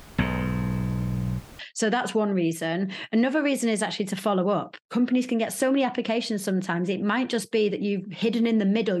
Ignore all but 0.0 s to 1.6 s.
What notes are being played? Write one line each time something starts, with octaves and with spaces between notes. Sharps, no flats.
B1 G#2